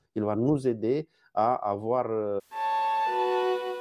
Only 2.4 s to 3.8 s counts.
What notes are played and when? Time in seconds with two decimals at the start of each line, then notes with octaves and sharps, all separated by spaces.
2.54 C#5 A5
3.09 F#4 B4